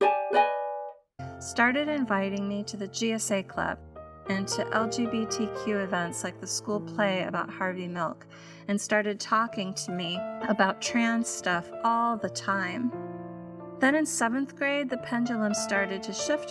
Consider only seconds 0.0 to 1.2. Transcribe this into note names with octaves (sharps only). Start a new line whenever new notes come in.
G4 D5 G#5 A5
B4 D5 D#5 G#5